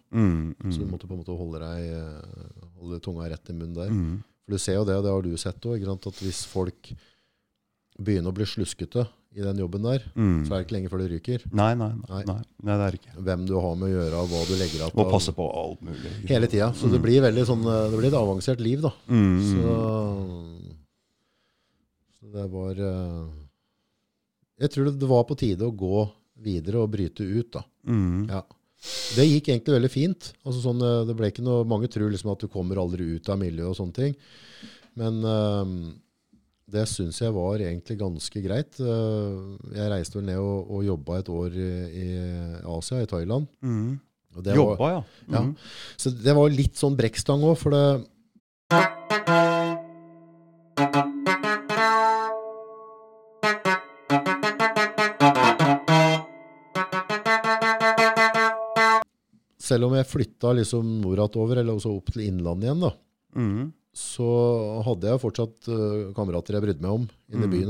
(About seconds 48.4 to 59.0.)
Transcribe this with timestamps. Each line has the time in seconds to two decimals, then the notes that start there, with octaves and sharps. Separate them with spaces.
48.71 E3
48.78 F#3
49.10 G#3
49.27 E3
50.77 C#3
50.93 C#3
51.26 F#3
51.43 G#3
51.69 G#3
51.77 A3
53.43 G#3
53.65 F#3
54.10 C#3
54.26 F#3
54.43 G#3
54.60 A3
54.76 G#3
54.98 G#3
55.20 C#3
55.35 B2
55.43 A2
55.59 D#3
55.65 C#3
55.88 D#3
56.75 F#3
56.92 F#3
57.09 G#3
57.26 A3
57.44 A3
57.62 A3
57.80 A3
57.98 A3
58.16 A3
58.34 A3
58.76 A3